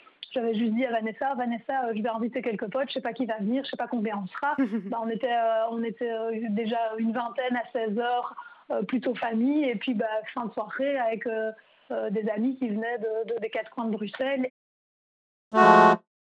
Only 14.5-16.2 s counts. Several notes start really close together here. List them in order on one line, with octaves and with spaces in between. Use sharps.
A3 F#4 G#3 F3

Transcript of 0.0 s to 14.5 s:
J'avais juste dit à Vanessa, Vanessa, je vais inviter quelques potes, je sais pas qui va venir, je sais pas combien on sera. Bah, on était, on était déjà une vingtaine à 16 heures plutôt famille. Et puis bah, fin de soirée avec des amis qui venaient de, des quatre coins de Bruxelles.